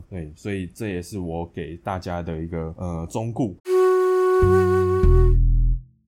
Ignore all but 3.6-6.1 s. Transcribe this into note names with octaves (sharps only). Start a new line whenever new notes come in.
F#4
F#2
E1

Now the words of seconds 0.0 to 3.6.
对，所以这也是我给大家的一个呃忠告。